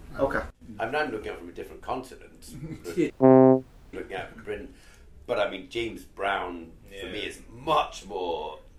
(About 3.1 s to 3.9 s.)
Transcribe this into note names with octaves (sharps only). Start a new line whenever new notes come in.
C3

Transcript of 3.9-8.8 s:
looking at Britain. But I mean, James Brown for Yeah. me is much more